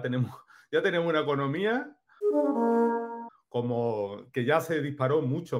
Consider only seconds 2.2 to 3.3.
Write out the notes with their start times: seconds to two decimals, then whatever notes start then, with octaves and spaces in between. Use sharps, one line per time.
2.21 G#4
2.32 D4
2.43 C#4
2.53 A#3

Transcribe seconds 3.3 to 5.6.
como que ya se disparó mucho